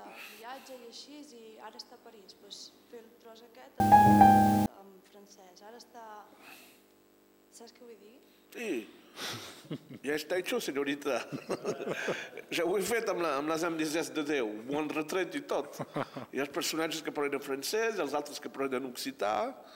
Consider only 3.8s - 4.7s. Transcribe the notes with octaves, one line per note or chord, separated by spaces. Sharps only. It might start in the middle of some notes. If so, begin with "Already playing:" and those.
Already playing: G#2 G5
G#5
G#2
G5